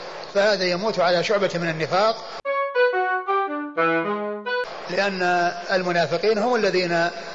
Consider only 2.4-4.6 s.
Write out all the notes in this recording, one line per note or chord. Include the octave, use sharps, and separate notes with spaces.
C#5
B4
F#4
G4
D4
E3
G#3
B4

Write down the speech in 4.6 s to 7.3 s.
لأن المنافقين هم الذين